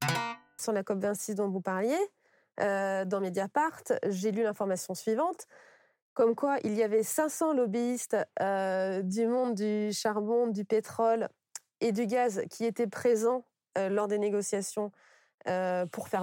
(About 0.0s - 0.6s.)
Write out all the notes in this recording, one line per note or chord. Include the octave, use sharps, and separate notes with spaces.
D3
E3
A#3